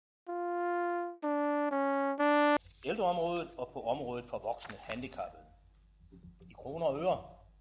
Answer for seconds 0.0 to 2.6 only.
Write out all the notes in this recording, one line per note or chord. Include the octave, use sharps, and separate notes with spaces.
F4
D4
C#4
D4